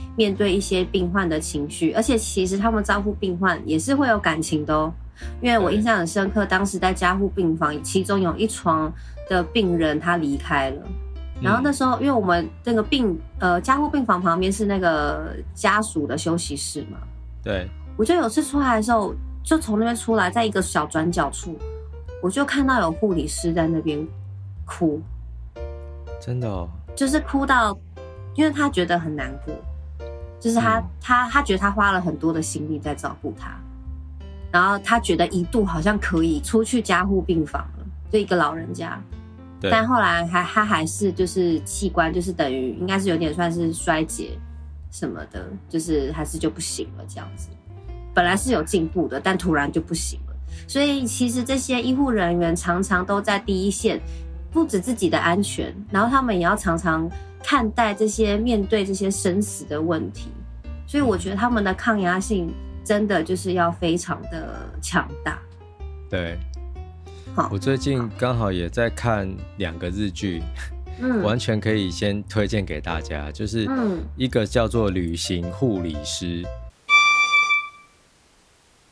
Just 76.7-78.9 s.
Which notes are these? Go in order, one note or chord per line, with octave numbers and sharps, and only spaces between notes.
D6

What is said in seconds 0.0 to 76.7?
面对一些病患的情绪，而且其实他们照护病患也是会有感情的哦。因为我印象很深刻，当时在加护病房，其中有一床的病人他离开了。然后那时候，因为我们那个病呃加护病房旁边是那个家属的休息室嘛，对，我就有次出来的时候，就从那边出来，在一个小转角处，我就看到有护理师在那边哭，真的哦，就是哭到，因为他觉得很难过，就是他、嗯、他他觉得他花了很多的心力在照顾他，然后他觉得一度好像可以出去加护病房了，就一个老人家。但后来还他还是就是器官就是等于应该是有点算是衰竭什么的，就是还是就不行了这样子。本来是有进步的，但突然就不行了。所以其实这些医护人员常常都在第一线，不止自己的安全，然后他们也要常常看待这些面对这些生死的问题。所以我觉得他们的抗压性真的就是要非常的强大。对。我最近刚好也在看两个日剧，嗯，完全可以先推荐给大家，就是一个叫做《旅行护理师》，